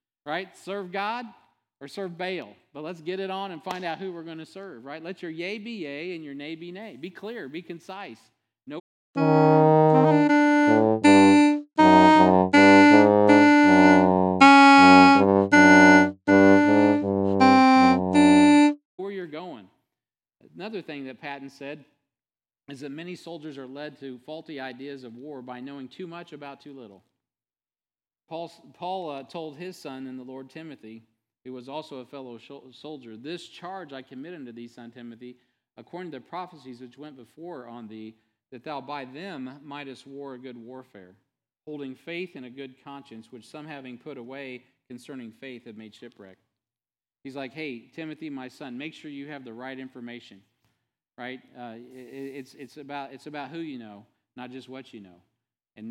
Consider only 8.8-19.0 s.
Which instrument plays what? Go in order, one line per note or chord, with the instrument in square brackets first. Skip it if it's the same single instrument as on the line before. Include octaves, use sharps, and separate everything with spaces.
[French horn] D#3 [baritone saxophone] C#4
[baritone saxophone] C4
D#4
D4
D4
[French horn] A2
[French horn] G2 [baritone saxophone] D4
[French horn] F#2 [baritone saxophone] D#4
[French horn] F#2
[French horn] G2 [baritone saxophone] D4
[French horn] G#2
[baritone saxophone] D4
[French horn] F#2
[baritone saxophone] C#4
[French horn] F#2
G2
[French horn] F#2 [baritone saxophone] D4
[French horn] G2 [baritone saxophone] D4
[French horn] G#2
G2
[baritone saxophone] C4
[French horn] F#2
[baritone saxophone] D4